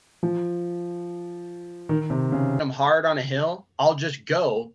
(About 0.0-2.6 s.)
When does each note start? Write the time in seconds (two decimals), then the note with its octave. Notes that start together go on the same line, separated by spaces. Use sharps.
0.23 F3
1.89 D#3
2.10 C3
2.32 C#3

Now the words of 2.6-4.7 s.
them hard on a hill, I'll just go